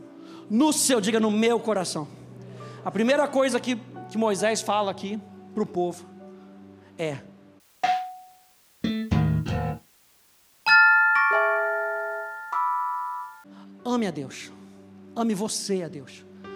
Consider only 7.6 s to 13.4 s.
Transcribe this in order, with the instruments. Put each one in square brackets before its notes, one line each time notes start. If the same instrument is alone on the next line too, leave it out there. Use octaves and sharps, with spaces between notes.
[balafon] F#5
[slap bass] A3
D#2 A2 D#3 G#3
D#1 G#1 A2
[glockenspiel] A5 F6 A6
[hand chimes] C#6 D6 D7 [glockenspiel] A#6
[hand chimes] G#4 E5 G#5
B5 D6 E6